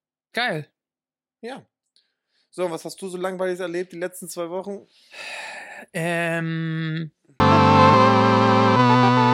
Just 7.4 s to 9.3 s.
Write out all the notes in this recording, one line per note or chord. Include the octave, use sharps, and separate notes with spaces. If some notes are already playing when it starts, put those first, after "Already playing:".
Already playing: G2 D3 A3 C4
E4
C5
A2 G3 C4
B2 B3 B4
A4
G4
A4